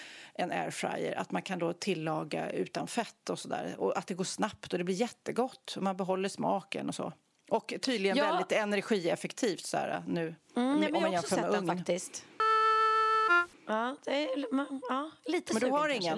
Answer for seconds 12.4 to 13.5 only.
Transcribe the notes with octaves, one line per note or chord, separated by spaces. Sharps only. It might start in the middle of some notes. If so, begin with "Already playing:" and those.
Already playing: A4
F4